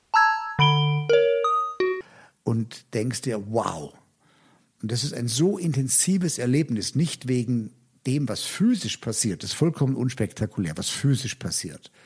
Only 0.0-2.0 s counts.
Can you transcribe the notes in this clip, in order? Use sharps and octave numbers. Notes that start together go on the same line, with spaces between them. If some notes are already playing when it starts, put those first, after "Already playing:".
A5 A#5 E6 G#6
D3 B5 D7 G7
A#4 C#5
D#6
F#4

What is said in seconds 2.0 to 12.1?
und denkst dir, wow. Und das ist ein so intensives Erlebnis, nicht wegen dem, was physisch passiert, das ist vollkommen unspektakulär, was physisch passiert,